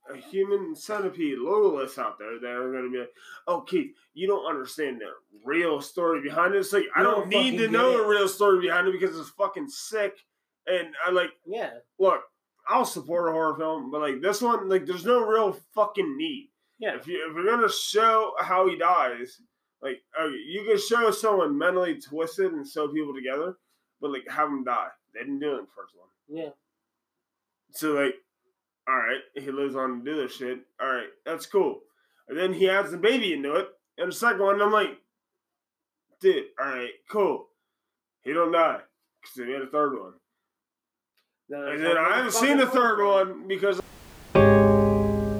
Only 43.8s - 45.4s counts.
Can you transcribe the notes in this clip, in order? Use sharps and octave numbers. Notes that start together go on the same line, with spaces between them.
G#1 C#2 G#3 G4 C#5